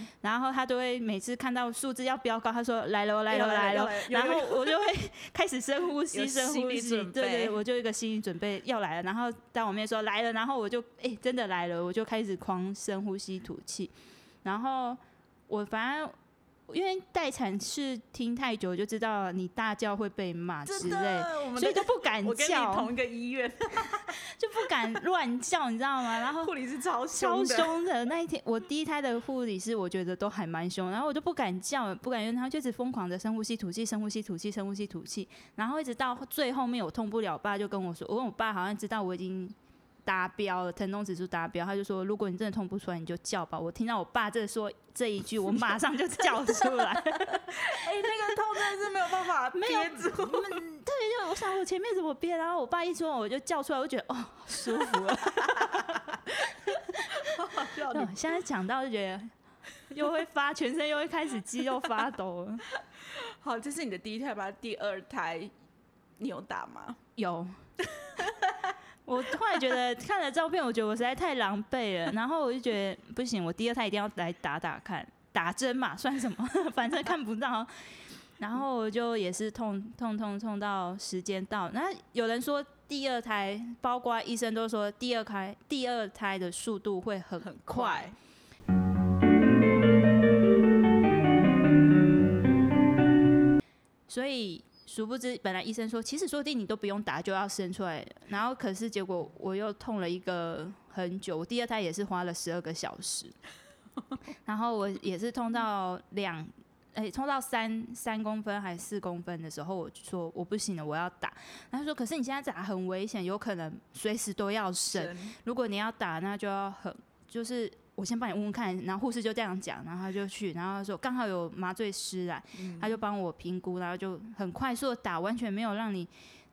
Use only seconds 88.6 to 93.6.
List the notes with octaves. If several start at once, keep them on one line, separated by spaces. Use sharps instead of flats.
F#2
F#2
A3 D4 F#4
C4 D#4
A#2
A4 C5
A3
A#4 D5
A3 C5 D#5
A#4 D5
A3
G4 A#4
A3
F#4 A4
G2 F#4 A4
D#4 G4
D#3
D4 F#4
F#3
C4 D#4
D#3 D4
F#3
G2
C3 C4
C3 D4
C3 D4 F#4
C3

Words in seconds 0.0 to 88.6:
然后他都会每次看到数字要飙高，他说来了来了来了，然后我就会开始深呼吸， 深呼吸，对对，我就一个心理准备要来了。然后当我妹说来了，然后我就哎真的来了，我就开始狂深呼吸吐气，然后我反正。因为待产室听太久，就知道你大叫会被骂之类，所以就不敢叫。同一个医院，就不敢乱叫，你知道吗？然后护理师超超凶的。那一天，我第一胎的护理师，我觉得都还蛮凶，然后我就不敢叫，不敢，然后就一直疯狂的深呼吸、吐气、深呼吸、吐气、深呼吸、吐气，然后一直到最后面我痛不了，爸就跟我说，我问我爸好像知道我已经达标了，疼痛指数达标，他就说如果你真的痛不出来，你就叫吧。我听到我爸这说这一句，我马上就叫出来。哎、那个痛真的是没有办法 憋住。嗯，对，就我想我前面怎么憋，然后我爸一说我就叫出来，我就觉得哦，舒服了。对现在讲到就觉得又会发，全身又会开始肌肉发抖了。好，这是你的第一胎吧？第二胎你有打吗？有。我突然觉得看了照片，我觉得我实在太狼狈了，然后我就觉得不行，我第二胎一定要来打打看，打针嘛，算什么？反正看不到。然后我就也是痛痛痛痛到时间到，那有人说第二胎，包括医生都说第二胎第二胎的速度会很很快，